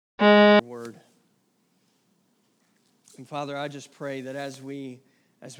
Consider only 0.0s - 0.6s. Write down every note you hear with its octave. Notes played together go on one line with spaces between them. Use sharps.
G#3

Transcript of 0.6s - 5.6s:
word. And Father, I just pray that as we as